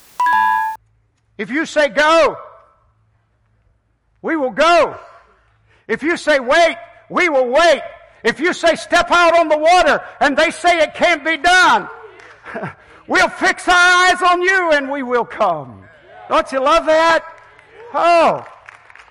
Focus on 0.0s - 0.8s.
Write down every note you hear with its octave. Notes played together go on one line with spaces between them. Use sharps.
B5
G#6
A5